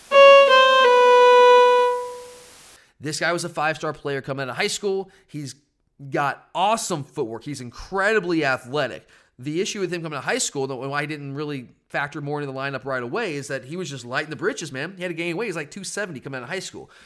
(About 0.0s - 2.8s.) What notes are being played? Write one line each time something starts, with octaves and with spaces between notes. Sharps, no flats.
C#5
C5
B4